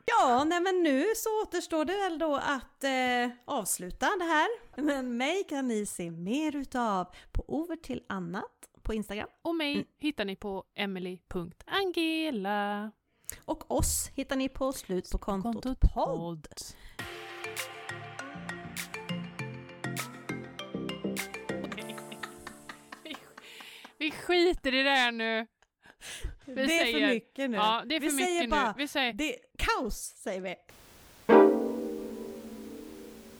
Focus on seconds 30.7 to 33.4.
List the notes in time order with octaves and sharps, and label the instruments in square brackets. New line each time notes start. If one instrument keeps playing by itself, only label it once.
[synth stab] A3 A#3 C#4 D#4 G4 B4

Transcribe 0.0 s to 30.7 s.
Ja, nej men nu så återstår det väl då att eh, avsluta det här. Men mig kan ni se mer utav på Over till annat på Instagram. Och mig Mm. hittar ni på emily.angela. Och oss hittar ni på slut på kontot, Kontot podd. Vi skiter i det här nu. Vi det är säger- för mycket nu. Ja, det är för vi mycket säger nu. bara, Vi säger- det är kaos säger vi.